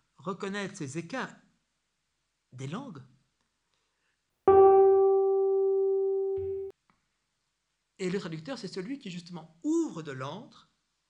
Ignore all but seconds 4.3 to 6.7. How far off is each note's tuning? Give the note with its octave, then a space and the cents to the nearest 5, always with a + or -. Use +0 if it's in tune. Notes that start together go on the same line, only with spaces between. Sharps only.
G4 -15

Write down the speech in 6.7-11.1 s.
Et le traducteur, c'est celui qui justement ouvre de l'antre